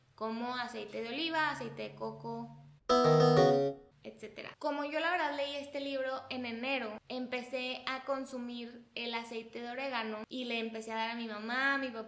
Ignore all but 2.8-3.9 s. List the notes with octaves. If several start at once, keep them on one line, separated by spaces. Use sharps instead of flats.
B3 E4
D#3
B3
C#3 F#4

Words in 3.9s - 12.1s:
etc. Como yo la verdad leí este libro en enero, empecé a consumir el aceite de orégano y le empecé a dar a mi mamá, a mi papá.